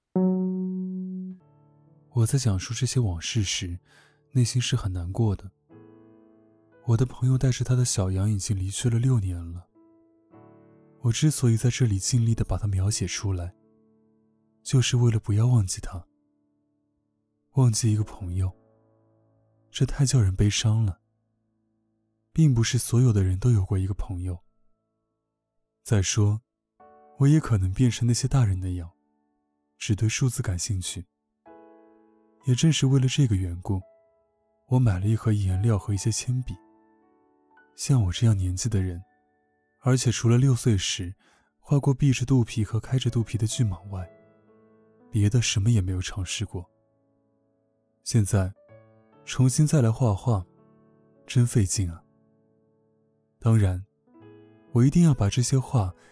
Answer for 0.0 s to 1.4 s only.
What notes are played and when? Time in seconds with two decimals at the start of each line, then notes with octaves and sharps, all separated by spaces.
0.16 F#3